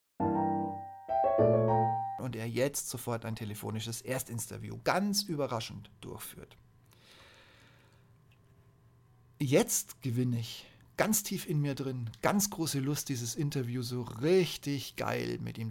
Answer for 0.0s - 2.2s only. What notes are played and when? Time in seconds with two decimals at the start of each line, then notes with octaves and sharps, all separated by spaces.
0.20 G2 E3 A#3 F5 A5
0.35 G5 A#5
1.08 E5 G5
1.24 C#5 E5
1.38 A#2 A3 D5
1.53 C#5
1.68 G5 A#5